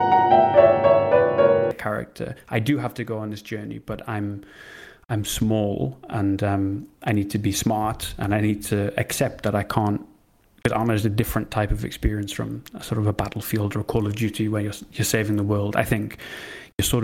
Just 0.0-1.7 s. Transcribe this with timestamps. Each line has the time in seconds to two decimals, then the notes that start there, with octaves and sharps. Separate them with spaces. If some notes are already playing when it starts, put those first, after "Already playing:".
Already playing: F#5 A#5
0.12 F#5 A#5
0.31 E5 G5
0.54 D5
0.57 C#5 E5
0.84 C#5 E5
1.11 B4 D5
1.38 A#4 C#5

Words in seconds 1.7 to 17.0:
character, I do have to go on this journey, but I'm. I'm small and um, I need to be smart and I need to accept that I can't because Arma is a different type of experience from a sort of a battlefield or a Call of Duty where you're you're saving the world. I think you're sort